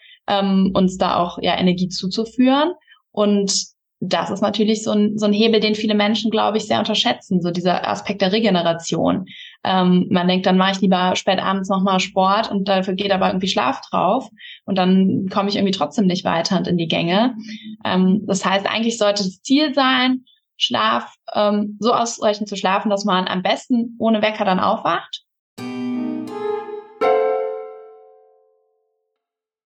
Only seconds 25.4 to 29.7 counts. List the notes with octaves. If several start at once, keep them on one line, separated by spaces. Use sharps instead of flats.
B2 B3 G4
A3 D#4
F4 G#4 A4
A4 C5 F5 F#5